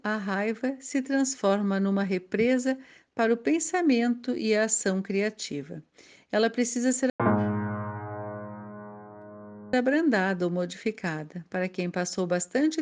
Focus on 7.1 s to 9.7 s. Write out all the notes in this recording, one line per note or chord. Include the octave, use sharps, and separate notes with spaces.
A#2
G#2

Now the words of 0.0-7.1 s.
a raiva se transforma numa represa para o pensamento e a ação criativa. Ela precisa ser